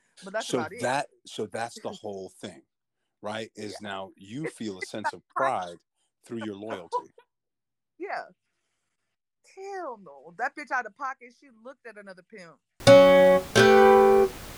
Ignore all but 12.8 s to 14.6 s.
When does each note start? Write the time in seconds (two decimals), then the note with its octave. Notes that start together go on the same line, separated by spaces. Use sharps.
12.87 F#3 C#4
13.56 A3 G4 B4